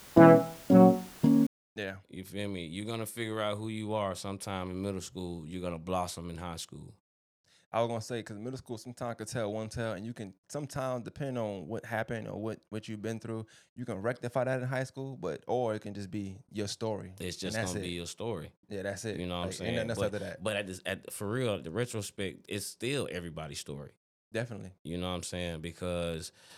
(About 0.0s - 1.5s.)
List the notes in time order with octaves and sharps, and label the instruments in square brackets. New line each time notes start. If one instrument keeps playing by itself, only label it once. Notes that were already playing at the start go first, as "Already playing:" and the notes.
[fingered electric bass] B2 G#3 C#4 [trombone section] E3
[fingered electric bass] A#2 A#3 C#4 [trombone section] F#3
[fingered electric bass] D#3 A#3 C#4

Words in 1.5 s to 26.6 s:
yeah, You feel me? You're gonna figure out who you are sometime in middle school. You're gonna blossom in high school. I was gonna say because middle school sometimes could tell one tell, and you can sometimes depend on what happened or what what you've been through, you can rectify that in high school, but or it can just be your story. It's just that's gonna it. be your story. Yeah, that's it. You know what I'm saying? Nothing else but, that. but at this, at for real, the retrospect, it's still everybody's story. Definitely. You know what I'm saying? Because